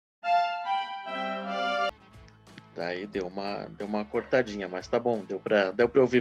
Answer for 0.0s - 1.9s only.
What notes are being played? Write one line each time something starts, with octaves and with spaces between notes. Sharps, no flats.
F5 A5
G5 B5
G3 C4 E5 G5
D5 F5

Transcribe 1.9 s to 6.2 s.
Tá aí, deu uma, deu uma cortadinha, mas tá bom, deu pra, deu pra ouvir